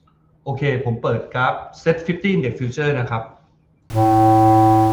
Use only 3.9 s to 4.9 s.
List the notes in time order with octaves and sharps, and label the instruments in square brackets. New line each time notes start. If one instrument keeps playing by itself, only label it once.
[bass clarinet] A2